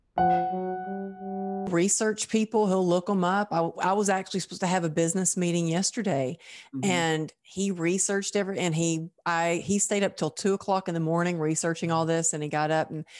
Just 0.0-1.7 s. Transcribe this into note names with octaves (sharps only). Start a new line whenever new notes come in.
F3 F#5
F#3
G3
G3